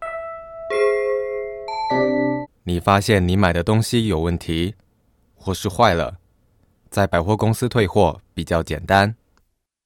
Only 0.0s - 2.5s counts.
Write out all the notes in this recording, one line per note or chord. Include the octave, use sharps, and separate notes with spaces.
E5
G#4 C5 C7
A5
C3 D4 B6